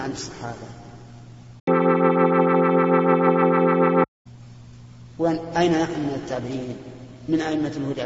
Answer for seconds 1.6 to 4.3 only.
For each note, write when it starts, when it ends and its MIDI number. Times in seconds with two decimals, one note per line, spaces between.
1.67 4.04 53
1.67 4.04 60
1.67 4.04 67
1.67 4.04 69